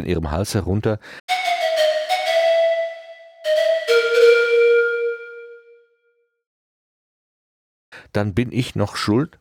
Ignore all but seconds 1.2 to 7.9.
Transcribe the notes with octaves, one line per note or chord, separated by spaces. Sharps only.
F#5
F5
E5
D#5
F#5
E5
D#5
E5
A#4
B4
A#4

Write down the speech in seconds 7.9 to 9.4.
dann bin ich noch schuld,